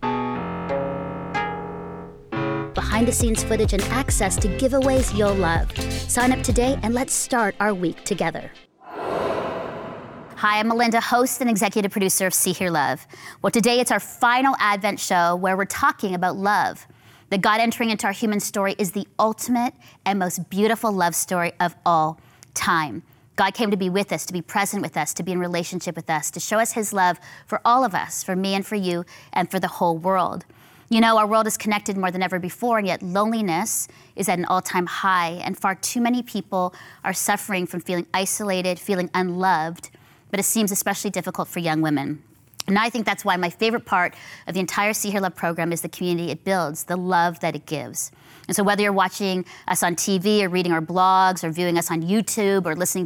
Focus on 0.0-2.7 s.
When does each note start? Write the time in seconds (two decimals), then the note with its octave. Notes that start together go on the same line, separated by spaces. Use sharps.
0.03 B2 G#4 A5
0.35 F1
0.69 C#3
1.34 G#4 A#4
2.32 A2 C#3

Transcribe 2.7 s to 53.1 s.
behind the scenes footage, and access to giveaways you'll love. Sign up today and let's start our week together. Hi, I'm Melinda, host and executive producer of See Hear Love. Well, today it's our final Advent show where we're talking about love. That God entering into our human story is the ultimate and most beautiful love story of all time. God came to be with us, to be present with us, to be in relationship with us, to show us his love for all of us, for me and for you, and for the whole world. You know, our world is connected more than ever before, and yet loneliness is at an all time high, and far too many people are suffering from feeling isolated, feeling unloved, but it seems especially difficult for young women. And I think that's why my favorite part of the entire See Hear Love program is the community it builds, the love that it gives. And so, whether you're watching us on TV or reading our blogs or viewing us on YouTube or listening